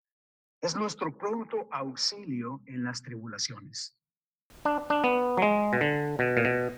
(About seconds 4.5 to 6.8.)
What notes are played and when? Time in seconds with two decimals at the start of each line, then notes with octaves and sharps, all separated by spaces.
4.65 D4
4.90 D4
5.04 B3
5.37 F#3
5.42 G#3
5.73 B2
5.81 D3
6.19 B2
6.37 A#2
6.45 B2